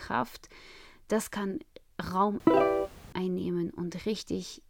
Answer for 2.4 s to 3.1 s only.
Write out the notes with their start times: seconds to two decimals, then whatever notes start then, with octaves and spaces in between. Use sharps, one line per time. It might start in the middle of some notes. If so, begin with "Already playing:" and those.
2.47 E4
2.50 B4
2.54 G4
2.57 E5
2.60 D5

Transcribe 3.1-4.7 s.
einnehmen und richtig